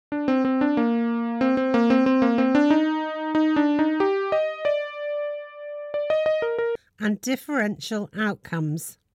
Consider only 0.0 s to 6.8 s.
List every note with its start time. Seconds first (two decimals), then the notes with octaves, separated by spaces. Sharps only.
0.12 D4
0.28 C4
0.45 C4
0.61 D4
0.77 A#3
1.41 C4
1.57 C4
1.74 A#3
1.90 C4
2.06 C4
2.22 A#3
2.38 C4
2.55 D4
2.70 D#4
3.35 D#4
3.56 D4
3.79 D#4
4.00 G4
4.32 D#5
4.65 D5
5.94 D5
6.10 D#5
6.26 D#5
6.42 A#4
6.58 A#4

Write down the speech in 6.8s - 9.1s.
and differential outcomes.